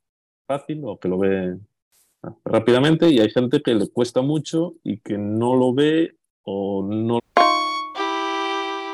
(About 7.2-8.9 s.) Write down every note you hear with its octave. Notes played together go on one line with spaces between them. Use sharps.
D#4 F4 C#6
E4 G4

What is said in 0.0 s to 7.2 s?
fácil o que lo ve rápidamente y hay gente que le cuesta mucho y que no lo ve o no